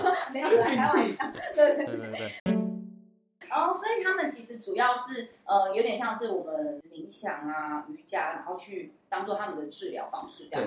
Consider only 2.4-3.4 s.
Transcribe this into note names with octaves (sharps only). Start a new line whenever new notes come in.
F#3 G3 A3